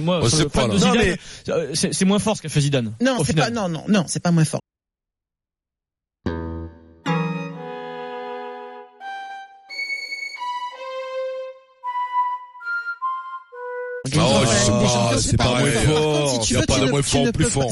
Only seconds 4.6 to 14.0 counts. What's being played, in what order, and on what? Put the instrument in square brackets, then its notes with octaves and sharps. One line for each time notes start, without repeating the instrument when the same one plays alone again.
[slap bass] E2
[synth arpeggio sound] E3 F#3 C#4 [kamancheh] A#4 D#6
[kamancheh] B3 G#4
G5
[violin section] C#7
B5
C5
[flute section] B5
F6
C6
B4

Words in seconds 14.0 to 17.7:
Pas, Champions, c'est c'est pas moins fort. Par fort. contre, si tu Y a pas de moins fort, plus fort.